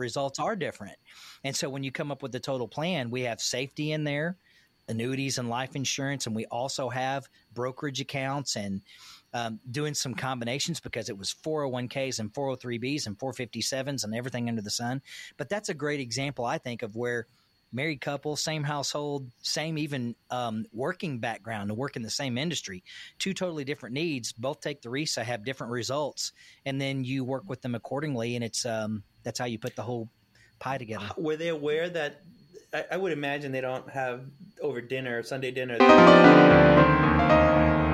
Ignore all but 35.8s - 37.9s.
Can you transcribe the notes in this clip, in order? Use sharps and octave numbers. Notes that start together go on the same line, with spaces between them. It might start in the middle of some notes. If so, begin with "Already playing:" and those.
Already playing: B3 C4 G4 G5
D#4 D#5
F3
D4 D5
D3 B3 B4
D2
D#3 C4 C5
D#2
F5
D#2 D#4 D#5
D#2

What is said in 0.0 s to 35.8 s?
Results are different. And so when you come up with the total plan, we have safety in there, annuities and life insurance, and we also have brokerage accounts and um, doing some combinations because it was 401ks and 403bs and 457s and everything under the sun. But that's a great example, I think, of where married couple, same household, same even um, working background to work in the same industry. Two totally different needs. Both take the RISA, have different results, and then you work with them accordingly. And it's um, that's how you put the whole pie together. Were they aware that? I, I would imagine they don't have over dinner, Sunday dinner.